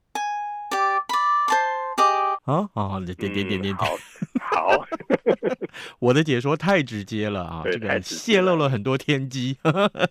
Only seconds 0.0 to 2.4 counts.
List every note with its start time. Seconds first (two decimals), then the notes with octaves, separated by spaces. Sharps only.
0.15 G#5
0.71 G4 D5
1.09 D5 B5
1.48 C5 A5 C6
1.98 G4 G#4 D#5 D6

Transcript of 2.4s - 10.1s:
啊啊，点点点点点，好，好，我的解说太直接了啊，这个泄露了很多天机。